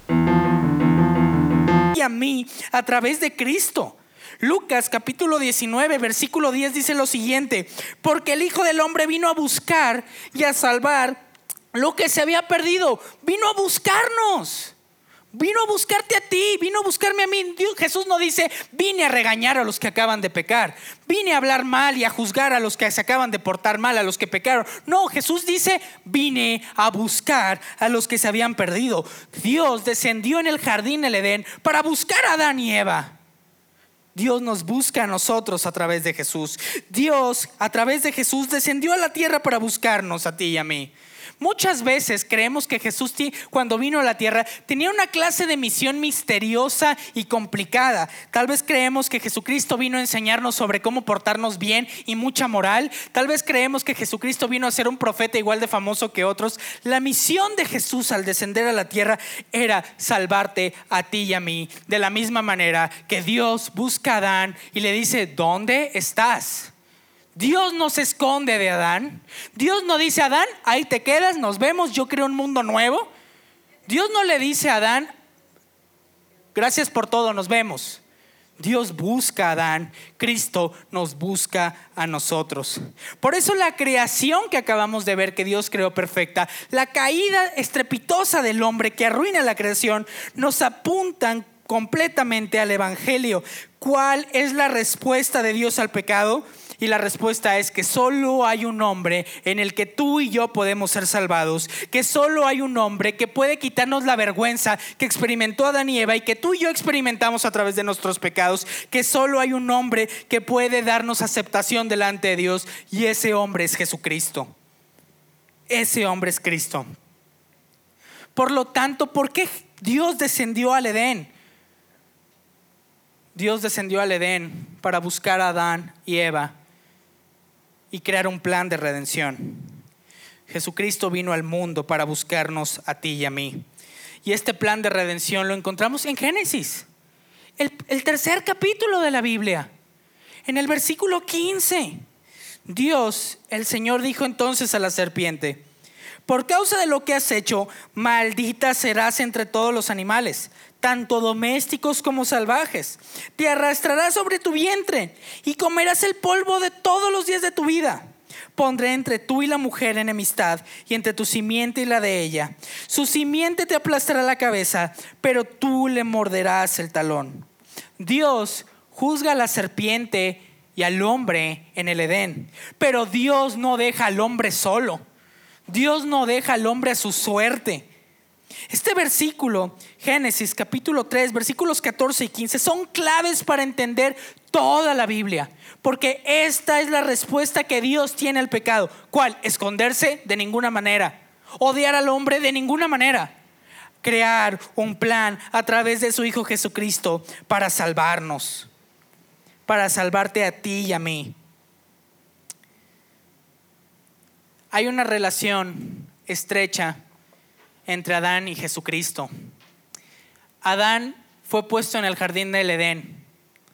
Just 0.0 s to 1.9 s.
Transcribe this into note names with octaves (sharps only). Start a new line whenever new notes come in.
E2
F3
E2
D3
E2
F3
E2
D3
E2
F3